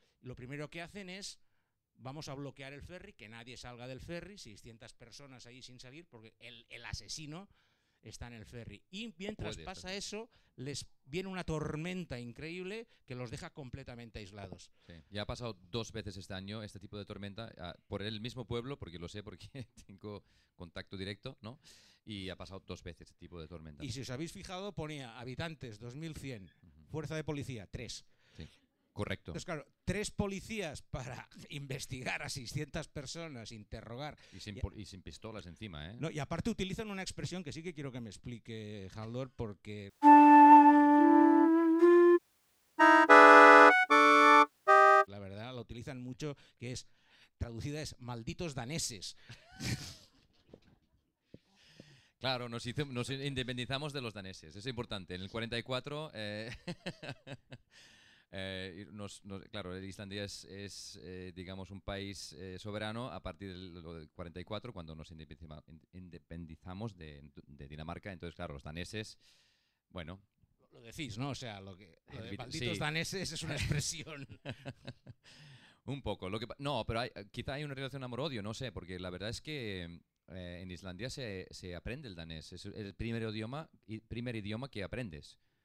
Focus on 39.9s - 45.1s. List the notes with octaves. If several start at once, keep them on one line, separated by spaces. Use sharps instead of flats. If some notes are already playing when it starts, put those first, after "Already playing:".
D4 A5
E4
F4
D#4 E4 A#5
D4 G#4 B4 E5
F#5
D4 A4 C#6 D6
G4 D#5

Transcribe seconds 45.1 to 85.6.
la verdad la utilizan mucho, que es, traducida es malditos daneses. Claro, nos, hizo- nos independizamos de los daneses, es importante. En el 44, eh, eh, nos- nos- claro, Islandia es, es, eh, digamos, un país eh, soberano a partir del, del 44, cuando nos independizamos de, de Dinamarca. Entonces, claro, los daneses, bueno, Lo decís, ¿no? O sea, lo, que, lo de malditos sí. daneses es una expresión. Un poco. Lo que, no, pero hay, quizá hay una relación amor-odio, no sé, porque la verdad es que eh, en Islandia se, se aprende el danés. Es el primer idioma, primer idioma que aprendes.